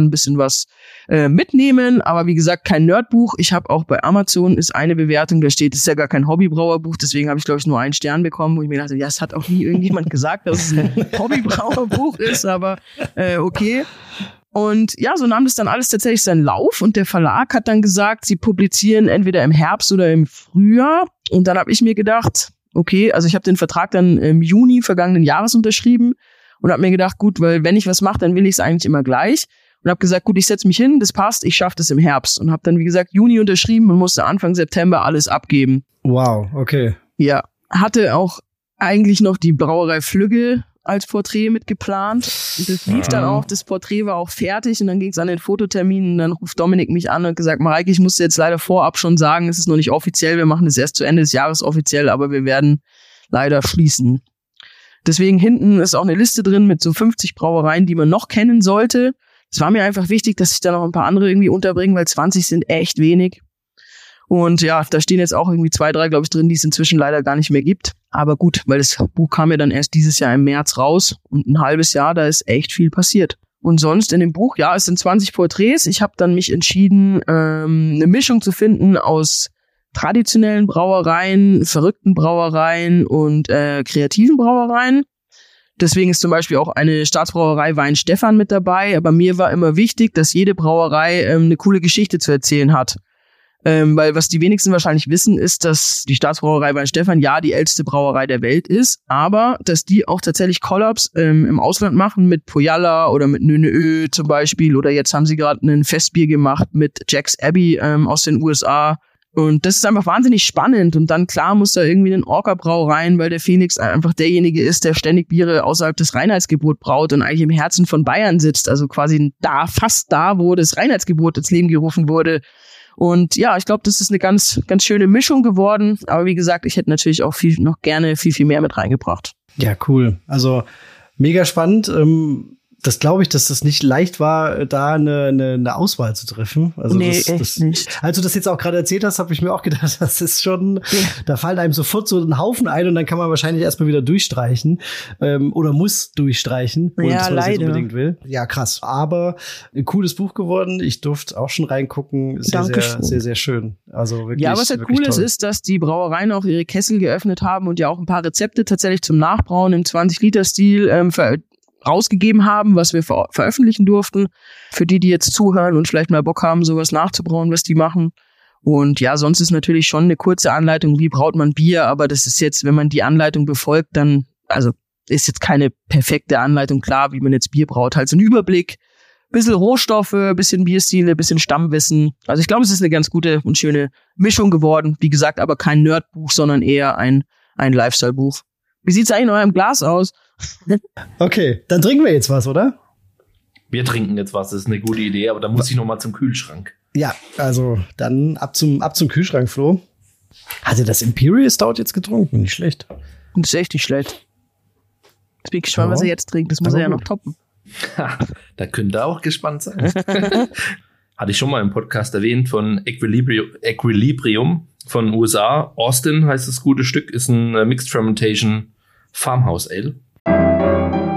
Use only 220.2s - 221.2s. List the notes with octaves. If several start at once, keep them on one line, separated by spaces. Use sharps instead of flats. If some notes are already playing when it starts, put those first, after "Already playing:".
F2 E3 G3 E5
F2 E3 G3 C#5
E3 G3 G5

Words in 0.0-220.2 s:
ein bisschen was äh, mitnehmen, aber wie gesagt, kein Nerdbuch. Ich habe auch bei Amazon ist eine Bewertung, da steht, es ist ja gar kein Hobbybrauerbuch, deswegen habe ich, glaube ich, nur einen Stern bekommen, wo ich mir dachte, ja, es hat auch nie irgendjemand gesagt, dass es ein Hobbybrauerbuch ist, aber äh, okay. Und ja, so nahm das dann alles tatsächlich seinen Lauf und der Verlag hat dann gesagt, sie publizieren entweder im Herbst oder im Frühjahr. Und dann habe ich mir gedacht, okay, also ich habe den Vertrag dann im Juni vergangenen Jahres unterschrieben und habe mir gedacht, gut, weil wenn ich was mache, dann will ich es eigentlich immer gleich. und habe gesagt, gut, ich setze mich hin, das passt, ich schaffe das im Herbst und habe dann wie gesagt Juni unterschrieben und musste Anfang September alles abgeben. Wow, okay. Ja, hatte auch eigentlich noch die Brauerei Flügge als Porträt mitgeplant. Und das lief dann auch, das Porträt war auch fertig und dann ging es an den Fototermin und dann ruft Dominik mich an und gesagt, Mareike, ich muss jetzt leider vorab schon sagen, es ist noch nicht offiziell, wir machen das erst zu Ende des Jahres offiziell, aber wir werden leider schließen. Deswegen hinten ist auch eine Liste drin mit so 50 Brauereien, die man noch kennen sollte. Es war mir einfach wichtig, dass ich da noch ein paar andere irgendwie unterbringen, weil 20 sind echt wenig. Und ja, da stehen jetzt auch irgendwie zwei, drei, glaube ich, drin, die es inzwischen leider gar nicht mehr gibt. Aber gut, weil das Buch kam ja dann erst dieses Jahr im März raus und ein halbes Jahr, da ist echt viel passiert. Und sonst in dem Buch, ja, es sind 20 Porträts. Ich habe dann mich entschieden, ähm, eine Mischung zu finden aus traditionellen Brauereien, verrückten Brauereien und äh, kreativen Brauereien. Deswegen ist zum Beispiel auch eine Staatsbrauerei Wein Stefan mit dabei. Aber mir war immer wichtig, dass jede Brauerei ähm, eine coole Geschichte zu erzählen hat. Ähm, weil was die wenigsten wahrscheinlich wissen, ist, dass die Staatsbrauerei Weinstefan ja die älteste Brauerei der Welt ist, aber dass die auch tatsächlich Collabs ähm, im Ausland machen mit Pojalla oder mit Nönöö zum Beispiel oder jetzt haben sie gerade ein Festbier gemacht mit Jack's Abbey ähm, aus den USA. Und das ist einfach wahnsinnig spannend. Und dann klar muss da irgendwie ein Orca-Brau rein, weil der Phoenix einfach derjenige ist, der ständig Biere außerhalb des Reinheitsgebot braut und eigentlich im Herzen von Bayern sitzt. Also quasi da, fast da, wo das Reinheitsgebot ins Leben gerufen wurde. Und ja, ich glaube, das ist eine ganz, ganz schöne Mischung geworden. Aber wie gesagt, ich hätte natürlich auch viel, noch gerne viel, viel mehr mit reingebracht. Ja, cool. Also mega spannend. Ähm das glaube ich, dass das nicht leicht war, da eine, eine, eine Auswahl zu treffen. Also nee, das, echt das, nicht. Als du das jetzt auch gerade erzählt hast, habe ich mir auch gedacht, das ist schon, Ja. da fallen einem sofort so ein Haufen ein und dann kann man wahrscheinlich erstmal wieder durchstreichen ähm, oder muss durchstreichen, ohne Ja, man das leider. unbedingt will. Ja, krass. Aber ein cooles Buch geworden. Ich durfte auch schon reingucken. Sehr, sehr, Dankeschön. sehr, sehr schön. Also wirklich. Ja, was halt cool ist, ist, dass die Brauereien auch ihre Kessel geöffnet haben und ja auch ein paar Rezepte tatsächlich zum Nachbrauen im 20-Liter-Stil ähm, ver rausgegeben haben, was wir ver veröffentlichen durften. Für die, die jetzt zuhören und vielleicht mal Bock haben, sowas nachzubrauen, was die machen. Und ja, sonst ist natürlich schon eine kurze Anleitung, wie braut man Bier, aber das ist jetzt, wenn man die Anleitung befolgt, dann, also ist jetzt keine perfekte Anleitung klar, wie man jetzt Bier braut. Halt so ein Überblick, bisschen Rohstoffe, bisschen Bierstile, bisschen Stammwissen. Also ich glaube, es ist eine ganz gute und schöne Mischung geworden. Wie gesagt, aber kein Nerdbuch, sondern eher ein, ein Lifestyle-Buch. Wie sieht's eigentlich in eurem Glas aus? Okay, dann trinken wir jetzt was, oder? Wir trinken jetzt was, das ist eine gute Idee, aber da muss ich noch mal zum Kühlschrank. Ja, also dann ab zum, ab zum Kühlschrank, Flo. Hat er das Imperial Stout jetzt getrunken? Nicht schlecht. Das ist echt nicht schlecht. Jetzt bin ich gespannt, Ja. was er jetzt trinkt. Das muss Aber er ja noch toppen. Ha, da könnt ihr auch gespannt sein. Hatte ich schon mal im Podcast erwähnt von Equilibrium, Equilibrium von USA. Austin heißt das gute Stück, ist ein äh, Mixed Fermentation Farmhouse Ale.